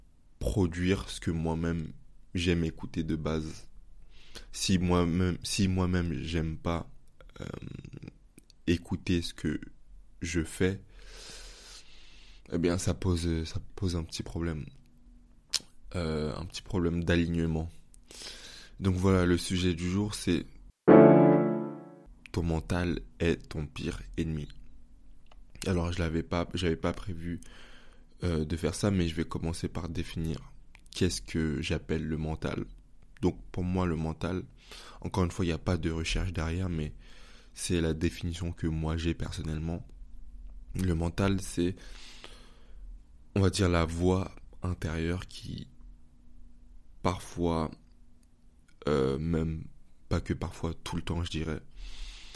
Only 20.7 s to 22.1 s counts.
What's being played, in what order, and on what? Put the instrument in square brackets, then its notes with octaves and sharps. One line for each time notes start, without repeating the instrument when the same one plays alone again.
[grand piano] D3 F3 A3 C#4 E4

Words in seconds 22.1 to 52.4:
ton mental est ton pire ennemi. Alors je l'avais pas, j'avais pas prévu euh, de faire ça, mais je vais commencer par définir qu'est-ce que j'appelle le mental. Donc pour moi, le mental, encore une fois, il n'y a pas de recherche derrière, mais c'est la définition que moi j'ai personnellement. Le mental, c'est, on va dire, la voix intérieure qui parfois, euh, même pas que parfois, tout le temps, je dirais,